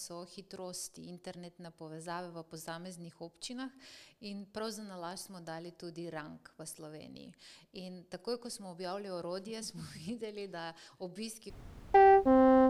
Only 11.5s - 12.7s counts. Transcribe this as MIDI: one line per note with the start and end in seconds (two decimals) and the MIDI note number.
11.95 12.16 67
12.26 12.67 60